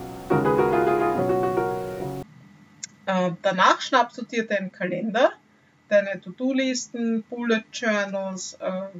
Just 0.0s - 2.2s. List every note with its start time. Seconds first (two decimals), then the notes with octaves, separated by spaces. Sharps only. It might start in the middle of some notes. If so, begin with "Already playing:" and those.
Already playing: C#2 B2 F#3
0.30 D#2 C#3 G#3 F#4 A#4
0.45 G#4 B4
0.58 F#4 A#4
0.72 F4 G#4
0.87 F4 G#4
1.00 F4 G#4
1.15 B2 F#3 C#4
1.29 F#4
1.43 F#4
1.57 F#4 A#4
1.99 C#3 F#3 C#4